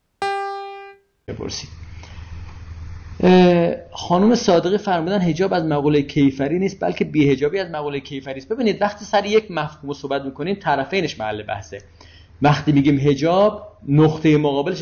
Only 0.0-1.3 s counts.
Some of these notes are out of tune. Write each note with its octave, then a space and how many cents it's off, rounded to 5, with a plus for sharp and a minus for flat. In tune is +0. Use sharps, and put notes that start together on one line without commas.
G4 +15